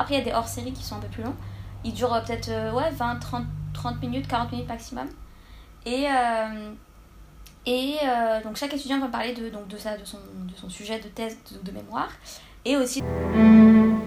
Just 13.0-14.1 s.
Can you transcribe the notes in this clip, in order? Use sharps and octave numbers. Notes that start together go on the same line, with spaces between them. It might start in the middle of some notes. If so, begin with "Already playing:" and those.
Already playing: E2 B2 G3
A3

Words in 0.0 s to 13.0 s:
Après, il y a des hors-séries qui sont un peu plus longs. Ils durent euh, peut-être euh, ouais, 20, 30, 30 minutes, 40 minutes maximum. Et, et donc chaque étudiant va parler de, donc de, ça, de, son, de son sujet de thèse de, de mémoire et aussi